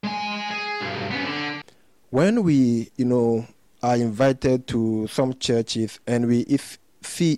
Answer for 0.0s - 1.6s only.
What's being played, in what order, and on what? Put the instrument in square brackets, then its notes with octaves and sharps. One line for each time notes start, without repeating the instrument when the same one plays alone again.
[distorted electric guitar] G#3 G#5
G#4
B1 G2
B3 C#4
D3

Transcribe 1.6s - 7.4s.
When we, you know, are invited to some churches and we if see